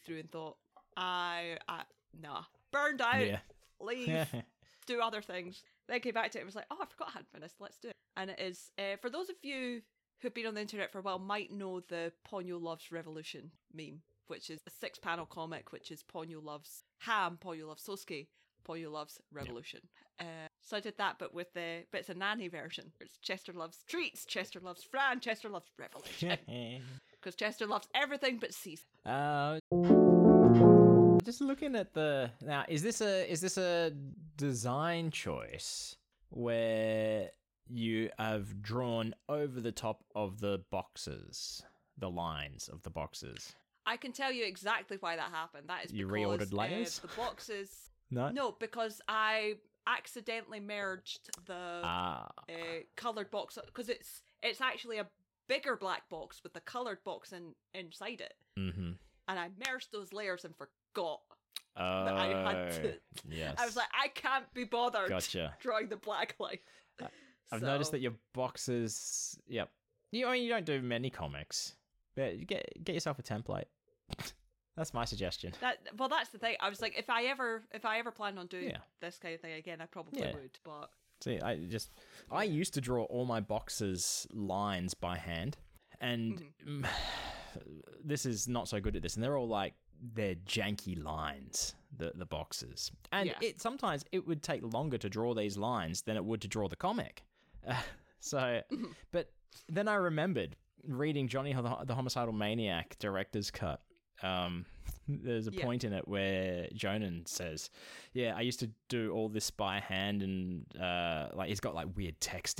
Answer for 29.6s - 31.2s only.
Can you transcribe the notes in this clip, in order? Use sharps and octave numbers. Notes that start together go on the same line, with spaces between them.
F3
A3 D4 F#4
F3
A3 D4 F#4
A#2
F3 G#3
A#2
F3 G#3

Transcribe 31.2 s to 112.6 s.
just looking at the now, is this a is this a design choice where you have drawn over the top of the boxes, the lines of the boxes? I can tell you exactly why that happened. That is You because, reordered uh, layers? the boxes No, No, because I accidentally merged the Ah. uh, colored box because it's it's actually a bigger black box with the colored box in inside it, mm-hmm. and I merged those layers and forgot. Oh. I had to- Yes. I was like, I can't be bothered Gotcha. drawing the black line. I've So- noticed that your boxes. Yep. You I mean you don't do many comics, but get get yourself a template. That's my suggestion. That well, that's the thing. I was like, if I ever, if I ever plan on doing Yeah. this kind of thing again, I probably Yeah. would. But See, I just I used to draw all my boxes lines by hand, and mm, this is not so good at this. And they're all like they're janky lines, the the boxes, and Yeah. it sometimes it would take longer to draw these lines than it would to draw the comic. Uh, so, but then I remembered reading Johnny the, the Homicidal Maniac director's cut. Um, there's a Yeah. point in it where Jhonen says, "Yeah, I used to do all this by hand, and uh, like he's got like weird text